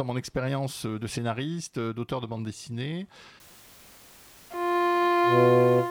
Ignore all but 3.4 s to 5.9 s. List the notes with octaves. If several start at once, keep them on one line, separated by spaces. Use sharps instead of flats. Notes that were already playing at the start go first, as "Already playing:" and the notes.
F4
B2